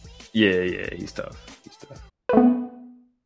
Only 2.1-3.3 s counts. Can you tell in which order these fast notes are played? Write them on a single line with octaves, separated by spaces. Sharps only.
B4 A3 B3